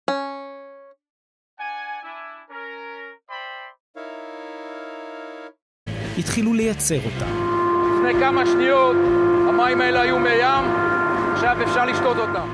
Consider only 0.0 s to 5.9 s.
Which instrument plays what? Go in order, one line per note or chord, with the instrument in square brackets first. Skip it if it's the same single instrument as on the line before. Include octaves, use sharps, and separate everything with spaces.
[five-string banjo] C#4
[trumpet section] D4 D5 F#5 G#5
D4 E4 G#5
C#4 A#4
C5 D5 E5 G5 B5 C6
[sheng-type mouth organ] D#4 E4 A#4 C#5 E5 F5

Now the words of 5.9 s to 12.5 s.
התחילו לייצר אותם. לפני כמה שניות המים האלה היו מים, עכשיו אפשר לשתות אותם.